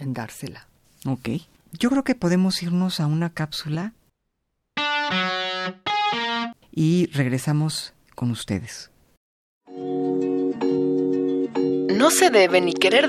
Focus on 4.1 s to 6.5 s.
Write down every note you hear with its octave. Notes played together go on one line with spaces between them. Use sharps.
D4
F#3
G#4 G#5
A#3